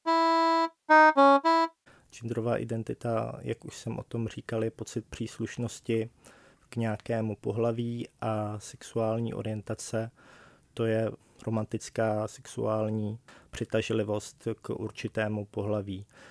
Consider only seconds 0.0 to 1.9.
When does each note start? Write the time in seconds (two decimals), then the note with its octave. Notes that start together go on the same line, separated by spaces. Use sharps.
0.06 E4
0.90 D#4
1.17 C#4
1.45 E4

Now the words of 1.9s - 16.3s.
Genderová identita, jak už jsem o tom říkal, je pocit příslušnosti k nějakému pohlaví a sexuální orientace to je romantická sexuální přitažlivost k určitému pohlaví.